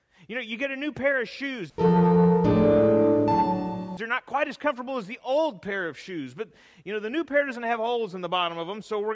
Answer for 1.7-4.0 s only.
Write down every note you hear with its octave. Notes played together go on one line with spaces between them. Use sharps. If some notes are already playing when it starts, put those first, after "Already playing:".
F3 A4 A#4
A2 G#3 D4
F#3 A5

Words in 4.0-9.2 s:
They're not quite as comfortable as the old pair of shoes, but, you know, the new pair doesn't have holes in the bottom of them, so we're